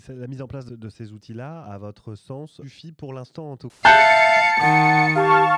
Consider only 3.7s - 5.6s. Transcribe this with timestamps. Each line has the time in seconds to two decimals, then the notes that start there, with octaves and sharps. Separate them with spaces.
3.85 E5 F5 A5 F#6 G6 A6 C#7
4.61 D#3 F#5
5.16 G4 F5 A5 C#6